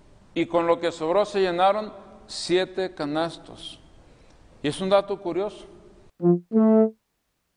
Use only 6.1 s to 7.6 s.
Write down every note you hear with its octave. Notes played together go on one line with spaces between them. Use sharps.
F3
A3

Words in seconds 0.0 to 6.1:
y con lo que sobró se llenaron siete canastos. Y es un dato curioso,